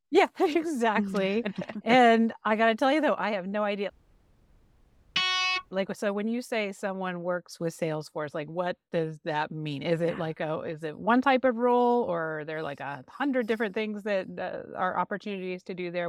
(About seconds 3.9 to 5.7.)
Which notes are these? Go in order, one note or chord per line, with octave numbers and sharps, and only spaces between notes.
F#4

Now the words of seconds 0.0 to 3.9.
Yeah, exactly. and I got to tell you though, I have no idea.